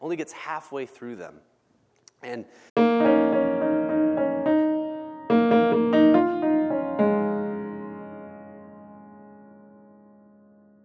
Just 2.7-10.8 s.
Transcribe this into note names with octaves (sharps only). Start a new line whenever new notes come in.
A#3
D#4
C#4
C#4
D#4
D#4
C#4
D#4
A#3
A#3
A#3
D#4
F4
D#4
C#4
G#3